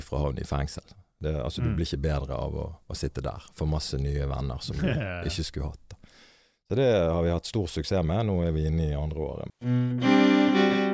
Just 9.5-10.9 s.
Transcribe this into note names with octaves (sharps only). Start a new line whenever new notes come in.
B2
G3 C4 D4
G3 F#4